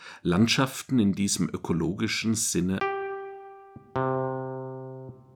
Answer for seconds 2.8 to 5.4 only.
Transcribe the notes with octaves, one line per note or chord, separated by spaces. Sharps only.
G4
C3